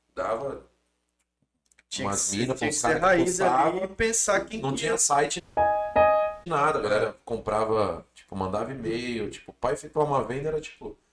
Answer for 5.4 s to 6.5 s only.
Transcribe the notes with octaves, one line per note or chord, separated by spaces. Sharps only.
D#5 G#5
D#5 G#5